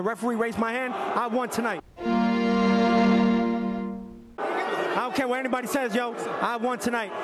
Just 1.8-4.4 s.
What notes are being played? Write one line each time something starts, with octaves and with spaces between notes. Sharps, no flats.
G3 A#3 F4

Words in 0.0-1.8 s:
The referee raised my hand. I won tonight.